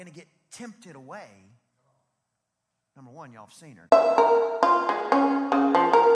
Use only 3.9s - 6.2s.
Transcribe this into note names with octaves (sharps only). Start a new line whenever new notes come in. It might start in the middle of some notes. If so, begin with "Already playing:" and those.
E5
A#4
F4
G#3
C#4
C#3
F3
A#4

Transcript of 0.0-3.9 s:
going to get tempted away. Number 1, y'all have seen her.